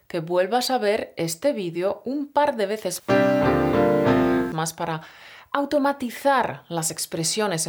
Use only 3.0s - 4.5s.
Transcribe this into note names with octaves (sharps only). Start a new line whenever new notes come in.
C3 G3 D4 G4
D#2 D3 F3 C4 G4
D3 G3 A#3 F4
C2 C3 F3 C4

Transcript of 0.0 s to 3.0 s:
que vuelvas a ver este vídeo un par de veces